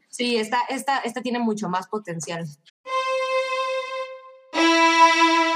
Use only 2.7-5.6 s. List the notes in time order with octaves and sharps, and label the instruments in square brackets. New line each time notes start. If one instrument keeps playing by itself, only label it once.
[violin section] C5
E4